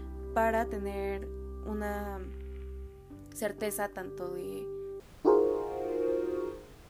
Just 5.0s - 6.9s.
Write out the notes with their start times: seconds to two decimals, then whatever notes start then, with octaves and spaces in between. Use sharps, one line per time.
5.25 D#4 F4 F#4 G#4 A#4 C5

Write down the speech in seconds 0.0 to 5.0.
para tener una certeza tanto de